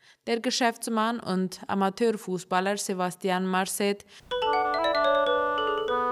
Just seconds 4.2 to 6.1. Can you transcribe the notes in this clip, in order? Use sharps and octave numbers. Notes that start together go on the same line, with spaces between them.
B4 B5
A4 A5
D4
F#5
D4
E5
E4
D5
D4 E5
C#5
C#5
D4 B4
A4
G#4
A4
B3 B4